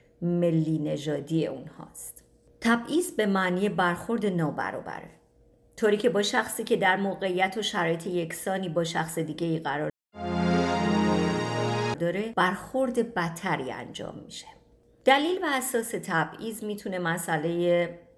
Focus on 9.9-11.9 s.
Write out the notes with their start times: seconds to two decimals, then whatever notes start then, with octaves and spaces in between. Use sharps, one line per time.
10.12 F2 F3 G#3 F5
10.41 A#5
10.70 F2 D#3 G#3
11.27 A#2 G#3
11.56 G#5